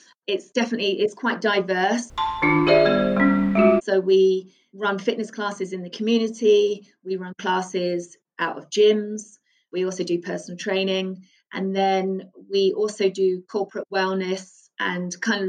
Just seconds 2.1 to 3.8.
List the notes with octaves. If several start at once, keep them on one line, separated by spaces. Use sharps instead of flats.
A5 C6
D#3 D4 F4
G4 G#4 C5 D5 E5
G3 B3 C5
G3 C#4
G#3 F4 F#4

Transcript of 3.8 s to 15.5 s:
So we run fitness classes in the community, we run classes out of gyms, we also do personal training, and then we also do corporate wellness and kind of